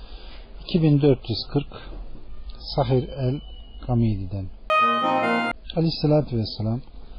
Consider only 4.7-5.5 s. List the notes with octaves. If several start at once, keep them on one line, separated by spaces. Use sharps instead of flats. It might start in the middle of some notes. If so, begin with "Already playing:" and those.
Already playing: D#5
A#2
F3 C4 D#4
A#2 F5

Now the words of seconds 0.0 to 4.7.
2440 Sahir el Gamidi'den